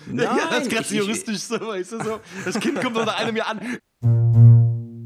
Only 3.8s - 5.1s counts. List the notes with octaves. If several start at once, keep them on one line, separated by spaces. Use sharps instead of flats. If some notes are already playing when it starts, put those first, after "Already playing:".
A#2
A#2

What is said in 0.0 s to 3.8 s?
Nein, ja, das ist so juristisch so, weißt du so. Das Kind kommt unter einem Jahr an.